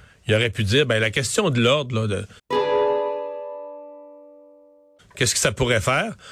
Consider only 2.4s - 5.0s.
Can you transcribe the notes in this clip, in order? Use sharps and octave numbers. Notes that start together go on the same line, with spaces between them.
D4 G#4 B4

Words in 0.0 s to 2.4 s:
Il aurait pu dire, ben la question de l'ordre, de